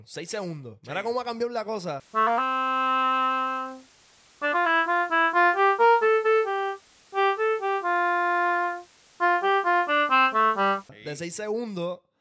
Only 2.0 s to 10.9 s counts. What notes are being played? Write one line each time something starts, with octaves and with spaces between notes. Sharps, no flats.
A3
A#3
C4
D4
F4
E4
F4
E4
F4
G4
A#4
A4
A4
G4
G4
A4
G4
F4
F4
G4
F4
D4
C4
A3
G3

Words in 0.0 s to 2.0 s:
Seis segundos. Mira cómo ha cambiado la cosa.